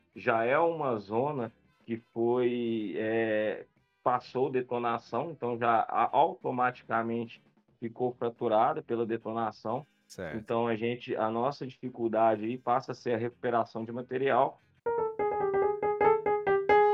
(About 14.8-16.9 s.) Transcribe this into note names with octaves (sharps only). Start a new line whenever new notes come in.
A#4
A4
G#4
G#4
G4
G4
G#4
G#4
G#4
A4
G#4
G4
G#4